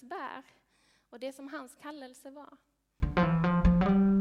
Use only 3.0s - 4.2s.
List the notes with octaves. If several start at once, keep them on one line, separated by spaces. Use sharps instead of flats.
D3
F3
E3
F3
F3
F#3
G3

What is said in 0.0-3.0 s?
bär och det som hans kallelse var.